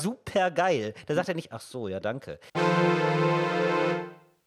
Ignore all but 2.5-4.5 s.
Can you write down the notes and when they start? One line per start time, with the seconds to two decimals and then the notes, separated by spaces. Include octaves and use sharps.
2.55 D#3 F3 F4 A4 B4 C5